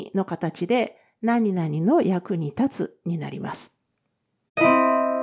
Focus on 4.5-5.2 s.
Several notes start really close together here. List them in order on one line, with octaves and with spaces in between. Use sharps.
D#5 E4 C4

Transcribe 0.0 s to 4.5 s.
の形で、何々の役に立つになります。